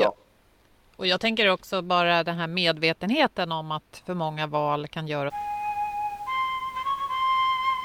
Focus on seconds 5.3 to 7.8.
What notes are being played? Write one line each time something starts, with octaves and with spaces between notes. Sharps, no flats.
G#5
C6
C6
C#6
C#6
C6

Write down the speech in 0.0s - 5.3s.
Ja. Och jag tänker också bara den här medvetenheten om att för många val kan göra